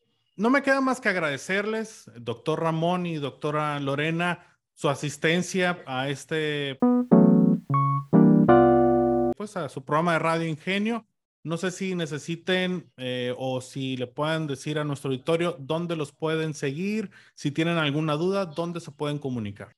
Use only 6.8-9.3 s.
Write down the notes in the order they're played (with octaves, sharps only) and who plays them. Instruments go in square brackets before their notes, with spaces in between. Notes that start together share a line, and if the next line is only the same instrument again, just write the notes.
[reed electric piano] B3
E3 F#3 A3 B3 C#4
C#3 C#6
E3 G3 A#3 D4
C2 B3 F4 D5 F#5